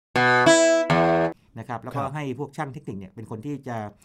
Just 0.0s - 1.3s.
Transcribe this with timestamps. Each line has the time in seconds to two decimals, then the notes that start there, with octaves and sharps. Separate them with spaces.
0.16 B2
0.46 E4
0.90 E2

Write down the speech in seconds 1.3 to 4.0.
นะครับแล้วก็ครับให้พวกช่างเทคนิคเนี่ยเป็นคนที่จะ